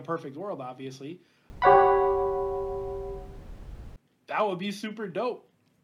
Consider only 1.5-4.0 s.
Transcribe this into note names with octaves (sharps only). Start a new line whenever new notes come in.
G4 C#5 F#5 B5